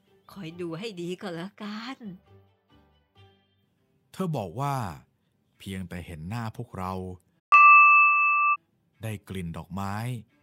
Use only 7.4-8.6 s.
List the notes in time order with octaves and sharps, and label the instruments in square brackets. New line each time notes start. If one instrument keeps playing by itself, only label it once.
[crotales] D6 E7